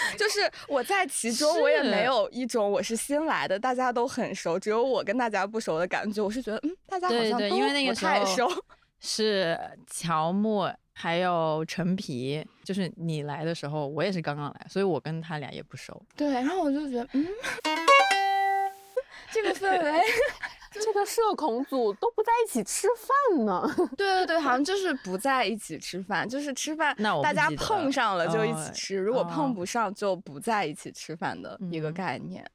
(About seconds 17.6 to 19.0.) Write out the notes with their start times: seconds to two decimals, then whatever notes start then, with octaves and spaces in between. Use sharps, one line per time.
17.65 D#4
17.76 E4
17.88 C#5
17.99 G5
18.11 G4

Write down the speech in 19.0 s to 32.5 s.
这个氛围，这个社恐组都不在一起吃饭呢。对对对，好像就是不在一起吃饭，就是吃饭，那我不大家碰上了就一起哦吃，如果哦碰不上就不在一起吃饭的一个嗯概念。